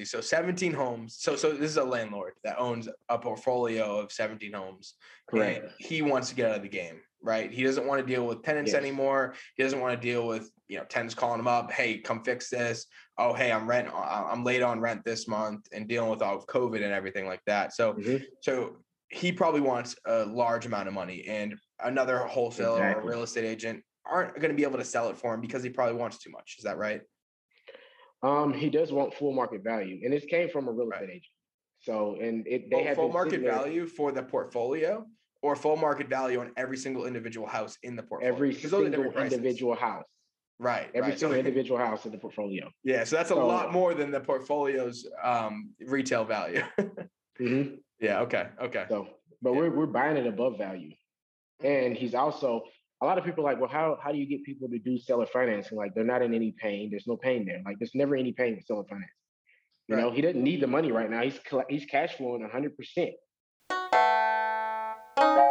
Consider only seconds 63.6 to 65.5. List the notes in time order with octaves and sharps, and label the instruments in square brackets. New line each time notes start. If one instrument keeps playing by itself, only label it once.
[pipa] F#4
[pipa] A3 [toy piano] B4 F#5
[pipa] C#4 D#4
[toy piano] C#5 F5 G#5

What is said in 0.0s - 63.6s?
So 17 homes. So so this is a landlord that owns a portfolio of 17 homes. Correct. he wants to get out of the game right? He doesn't want to deal with tenants yes. anymore. He doesn't want to deal with you know tenants calling him up, hey, come fix this. Oh, hey, I'm rent, I'm late on rent this month, and dealing with all of COVID and everything like that. So, mm-hmm. so he probably wants a large amount of money, and another wholesaler exactly. or real estate agent aren't going to be able to sell it for him because he probably wants too much. Is that right? Um, he does want full market value, and this came from a real estate right. agent. So, and it they well, have full market value for the portfolio or full market value on every single individual house in the portfolio. Every single individual house. Right. Every right. single so, individual house in the portfolio. Yeah. So that's a so, lot more than the portfolio's um, retail value. mm-hmm. Yeah. Okay. Okay. So, but yeah. we're, we're buying it above value. And he's also, a lot of people are like, well, how, how do you get people to do seller financing? Like they're not in any pain. There's no pain there. Like there's never any pain with seller financing. You right. know, he doesn't need the money right now. He's he's cash flowing 100%